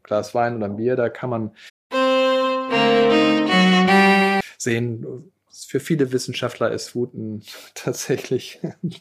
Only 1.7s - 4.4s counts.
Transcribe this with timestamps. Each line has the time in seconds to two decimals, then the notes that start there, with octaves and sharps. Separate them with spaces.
1.92 C4 C5
2.71 D3 A3 A#3 C4 A#4
3.10 D#4
3.49 F#3 F#4
3.88 G3 G4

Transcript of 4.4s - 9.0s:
sehen, für viele Wissenschaftler ist Wut ein tatsächlich